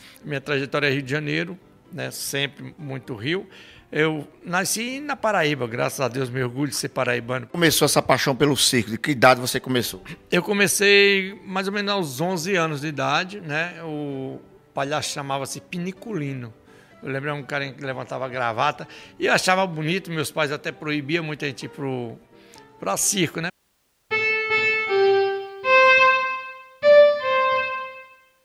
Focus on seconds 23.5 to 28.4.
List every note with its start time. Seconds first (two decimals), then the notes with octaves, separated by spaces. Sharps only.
24.11 A4
24.50 A4
24.88 G4
25.66 C5
26.83 D5
27.21 C5